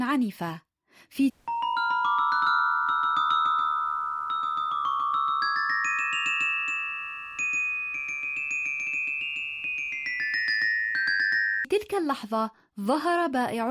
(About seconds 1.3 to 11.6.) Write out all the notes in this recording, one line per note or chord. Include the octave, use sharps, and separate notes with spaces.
A#5
B5
F6
B5
D6
E6
F#6
E6
F6
E6
E6
D#6
E6
D#6
D#6
E6
D#6
D#6
D6
C#6
D6
E6
E6
G#6
A6
A#6
D#7
E7
F7
E7
E7
E7
D#7
D#7
D7
D7
D#7
E7
D#7
D7
D7
E7
D#7
E7
F7
E7
D#7
D7
C7
B6
A6
A#6
A6
A#6
G6
G#6
A6
A#6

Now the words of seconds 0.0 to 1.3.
عنيفة. في